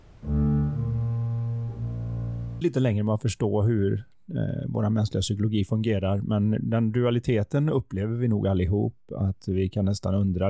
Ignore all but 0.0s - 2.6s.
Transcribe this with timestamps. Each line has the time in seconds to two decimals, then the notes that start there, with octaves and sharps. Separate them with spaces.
0.25 D2
0.73 A#2
1.74 A#1